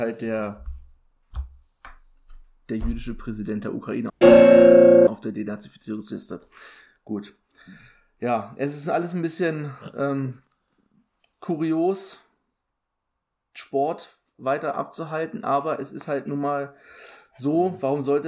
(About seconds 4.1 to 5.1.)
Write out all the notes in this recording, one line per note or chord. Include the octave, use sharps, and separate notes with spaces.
A#2 F3 C4 C#5